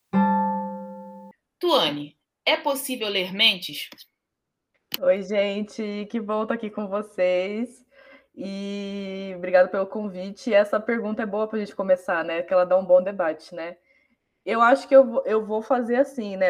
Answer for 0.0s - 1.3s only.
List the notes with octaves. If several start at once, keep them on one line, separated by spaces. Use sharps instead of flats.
G3 C5 A5